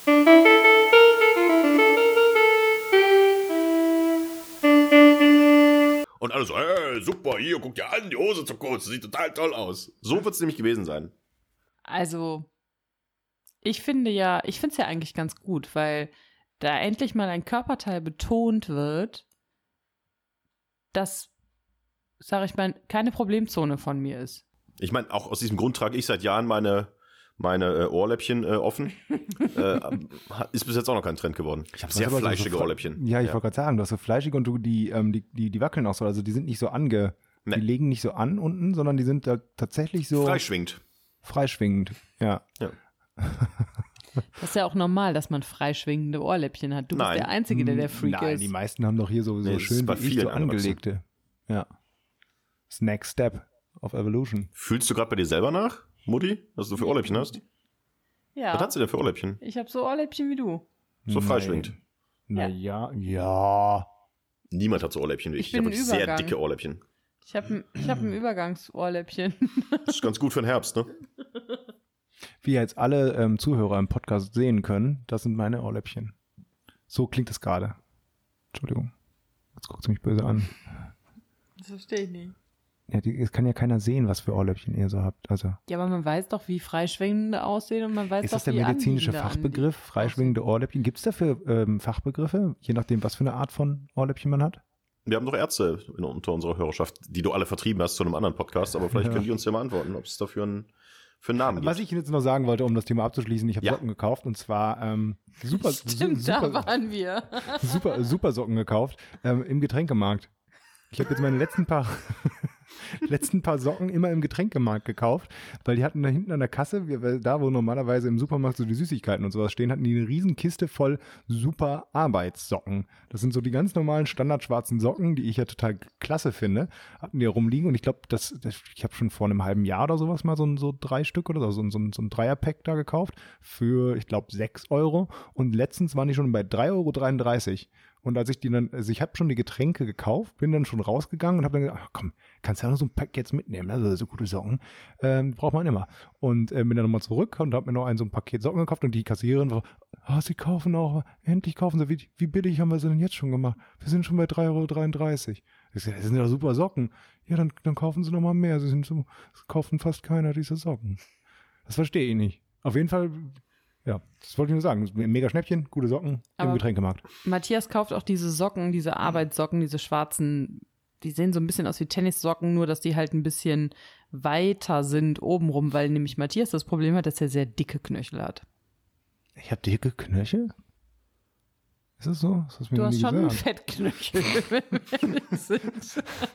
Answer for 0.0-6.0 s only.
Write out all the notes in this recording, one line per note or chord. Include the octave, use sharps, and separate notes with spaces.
D4
E4
A4
A4
A#4
A4
F4
E4
D4
A4
A#4
A#4
A4
G4
E4
D4
D4
D4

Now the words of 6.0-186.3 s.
Und alle so, ey, super, hier, guck dir an, die Hose zu kurz, sieht total toll aus. So wird's nämlich gewesen sein. Also ich finde ja, ich finde es ja eigentlich ganz gut, weil da endlich mal ein Körperteil betont wird, das, sag ich mal, keine Problemzone von mir ist. Ich meine, auch aus diesem Grund trage ich seit Jahren meine meine äh, Ohrläppchen äh, offen. äh, hat- ist bis jetzt auch noch kein Trend geworden. Ich habe sehr fleischige so, Ohrläppchen. Ja, ich wollte gerade sagen, du hast so fleischige und du, die, ähm, die, die, die wackeln auch so, also die sind nicht so ange, Nee. die legen nicht so an unten, sondern die sind da tatsächlich so Freischwingt. freischwingend. Ja. Ja. Das ist ja auch normal, dass man freischwingende Ohrläppchen hat. Du Nein. bist der Einzige, der der Freak Nein, ist. die meisten haben doch hier so, so Nee, schön wie ich, so angelegte. Ja. Das Next Step of Evolution. Fühlst du gerade bei dir selber nach, Mutti, was du für Ohrläppchen hast? Was hat ja, sie denn für Ohrläppchen? ich habe so Ohrläppchen wie du. So Nein. freischwingt. Na ja, ja. Niemand hat so Ohrläppchen wie ich. Ich Ich, habe sehr dicke Ohrläppchen. Ich habe ein, ich hab ein Übergangsohrläppchen. Das ist ganz gut für den Herbst, ne? Wie jetzt alle ähm, Zuhörer im Podcast sehen können, das sind meine Ohrläppchen. So klingt es gerade. Entschuldigung. Jetzt guckt sie mich böse an. Das verstehe ich nicht. Ja, die, es kann ja keiner sehen, was für Ohrläppchen ihr so habt. Also Ja, aber man weiß doch, wie freischwingende aussehen und man weiß ist doch, das der wie medizinische Fachbegriff, freischwingende Ohrläppchen? Gibt es dafür ähm, Fachbegriffe, je nachdem, was für eine Art von Ohrläppchen man hat? Wir haben doch Ärzte in, unter unserer Hörerschaft, die du alle vertrieben hast zu einem anderen Podcast, aber vielleicht Ja. können die uns ja mal antworten, ob es dafür einen, für einen Namen Was gibt. ich jetzt noch sagen wollte, um das Thema abzuschließen, ich habe Ja. Socken gekauft und zwar ähm, super, su Stimmt, da super, waren wir. super, super Socken gekauft ähm, im Getränkemarkt. Ich habe jetzt meine letzten paar letzten paar Socken immer im Getränkemarkt gekauft, weil die hatten da hinten an der Kasse, da wo normalerweise im Supermarkt so die Süßigkeiten und sowas stehen, hatten die eine riesen Kiste voll super Arbeitssocken. Das sind so die ganz normalen standardschwarzen Socken, die ich ja total klasse finde, hatten die rumliegen und ich glaube, das, das ich habe schon vor einem halben Jahr oder sowas mal so, ein- so drei Stück oder so, so, so, so ein Dreierpack da gekauft für, ich glaube, sechs Euro und letztens waren die schon bei 3,33 Euro. Und als ich die dann, also ich habe schon die Getränke gekauft, bin dann schon rausgegangen und habe dann gesagt, ach komm, kannst ja noch so ein Pack jetzt mitnehmen, also so gute Socken, ähm, braucht man immer. Und äh, bin dann nochmal zurück und habe mir noch ein so ein Paket Socken gekauft und die Kassiererin war, ah, sie kaufen auch, endlich kaufen sie, wie, wie billig haben wir sie denn jetzt schon gemacht? Wir sind schon bei 3,33 Euro. Ich sag, das sind ja super Socken. Ja, dann, dann kaufen sie noch mal mehr. Sie sind so, kaufen fast keiner diese Socken. Das verstehe ich nicht. Auf jeden Fall, ja, das wollte ich nur sagen. Mega Schnäppchen, gute Socken Aber- im Getränkemarkt. Matthias kauft auch diese Socken, diese Arbeitssocken, diese schwarzen, die sehen so ein bisschen aus wie Tennissocken, nur dass die halt ein bisschen weiter sind obenrum, weil nämlich Matthias das Problem hat, dass er sehr dicke Knöchel hat. Ich habe dicke Knöchel? Ist das so? Das hast du Du hast schon. Fettknöchel, wenn wir ehrlich sind.